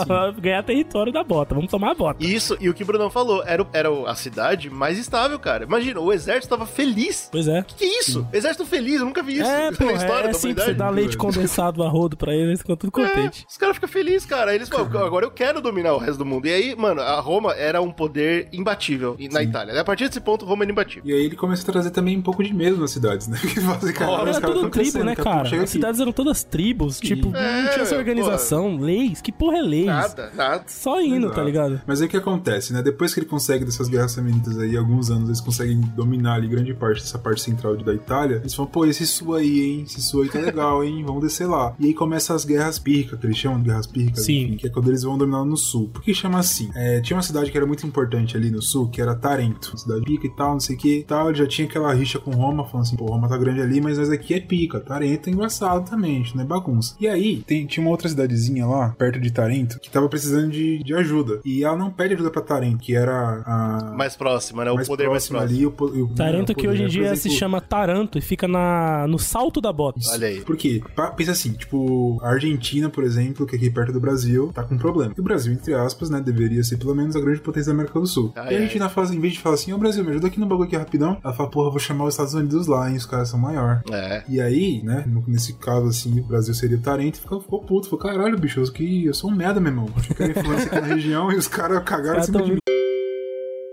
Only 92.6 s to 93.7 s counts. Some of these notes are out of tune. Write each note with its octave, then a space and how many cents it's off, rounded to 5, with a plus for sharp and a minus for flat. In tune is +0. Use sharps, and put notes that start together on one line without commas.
G4 -30 C5 -10